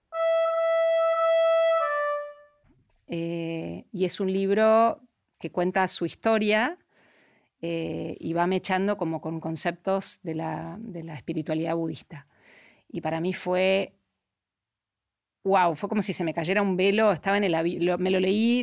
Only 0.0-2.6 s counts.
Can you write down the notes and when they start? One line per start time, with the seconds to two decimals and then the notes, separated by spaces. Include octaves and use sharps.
0.14 E5
0.47 E5
1.15 E5
1.80 D5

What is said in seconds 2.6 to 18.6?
y es un libro que cuenta su historia y va mechando como con conceptos de la, de la espiritualidad budista. Y para mí fue wow, fue como si se me cayera un velo, estaba en el me lo leí